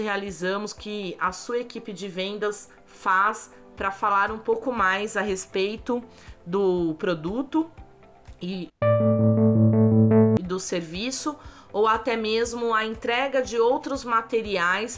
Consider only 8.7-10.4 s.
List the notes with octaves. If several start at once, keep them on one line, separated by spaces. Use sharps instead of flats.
A2 D5
A3
A2
A3
A2
A3
A2
A3